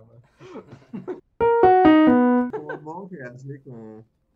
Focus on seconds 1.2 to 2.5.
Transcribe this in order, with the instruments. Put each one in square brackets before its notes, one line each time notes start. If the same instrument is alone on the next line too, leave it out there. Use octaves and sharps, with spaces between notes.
[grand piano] A#4
F#4
D#4
B3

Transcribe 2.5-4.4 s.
Como un monje, así como,